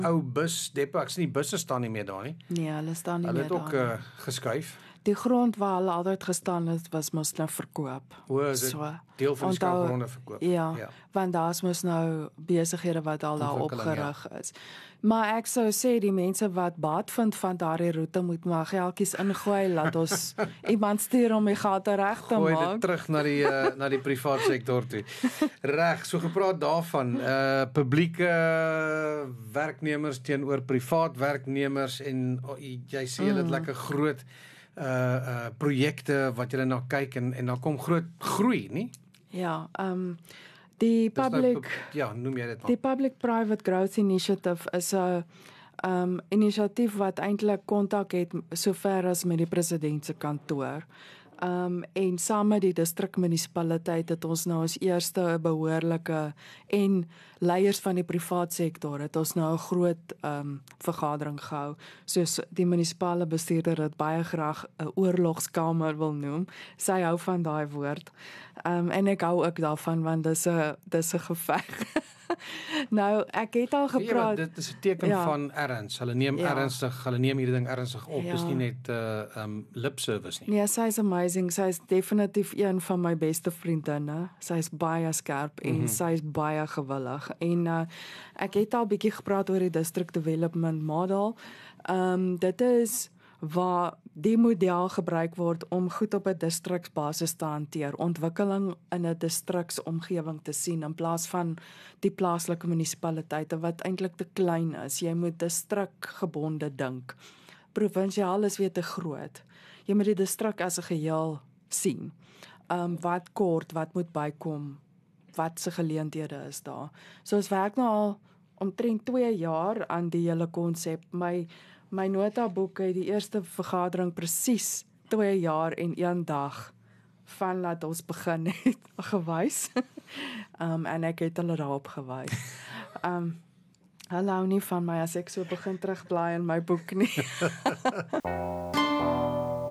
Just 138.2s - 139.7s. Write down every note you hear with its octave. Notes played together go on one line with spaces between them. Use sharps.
F2 F#4
D4 A5 C6
E2 B2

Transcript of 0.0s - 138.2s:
ou bus depo. Ek sien die busse staan nie meer daar nie. Nee, hulle staan nie Hulle meer het ook daar. uh, geskuif. Die grond waar hulle altyd gestaan het, was mos nou verkoop. O, dit deel van die skougronde verkoop. Ja, Ja. ja. want daar's mos nou besighede wat al daar Ontwikkeling, opgerig is. Maar ek sou sê die mense wat baat vind van daardie roete moet maar geldjies ingooi laat ons iemand stuur om die gate reg te Gooi dit maak. terug na die uh, na die privaat sektor toe. Reg, so gepraat daarvan, uh publieke werknemers teenoor privaat werknemers en oh, jy jy het Mm. lekker groot uh uh projekte wat jy na kyk en en dan kom groot groei, nie? Ja, ehm um, die nou public pu- ja, noem jy dit maar. Die Public Private Growth Initiative is 'n um inisiatief wat eintlik kontak het sover as met die president se kantoor. Um en saam met die distrikmunisipaliteit het ons nou ons eerste behoorlike en leiers van die privaat sektor het ons nou 'n groot um vergadering gehou. Soos die munisipale bestuurder dit baie graag 'n oorlogskamer wil noem. Sy hou van daai woord. Um en ek hou ook daarvan want dis 'n dis 'n geveg. nou, ek het al gepraat. Ja, dit is 'n teken ja. van erns. Hulle neem ja. ernstig, hulle neem hierdie ding ernstig op. Ja. Dis nie net 'n uh, um lip service nie. Nee, sy is amazing. Sy is definitief een van my beste vriendinne. Sy is baie skerp en mm -hmm. sy is baie gewillig. En uh, ek het al bietjie gepraat oor die district development model. Ehm um, dit is waar die model gebruik word om goed op 'n distriksbasis te hanteer, ontwikkeling in 'n distriksomgewing te sien in plaas van die plaaslike munisipaliteite wat eintlik te klein is. Jy moet distrikgebonde dink. Provinsiaal is weer te groot. Jy moet die distrik as 'n geheel sien. Ehm um, wat kort, wat moet bykom, wat se geleenthede is daar. So ons werk nou al omtrent 2 jaar aan die hele konsep. My my notaboek het die eerste vergadering presies 2 jaar en 1 dag van laat ons begin het gewys. Um en ek het hulle daarop gewys. Um hulle hou nie van my as ek so begin terugblaai in my boek nie.